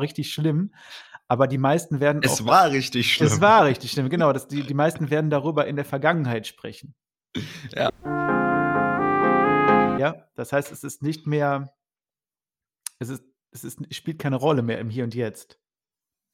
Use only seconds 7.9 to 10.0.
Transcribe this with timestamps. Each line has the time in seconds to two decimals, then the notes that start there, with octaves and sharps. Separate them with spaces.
8.05 D3 F4
8.28 F3 G#3 C4
8.51 D3
8.75 F3 G#3 C4
8.97 D3 G4
9.21 F3 G#3 C4
9.44 D3 G#4
9.68 F3 G#3 C4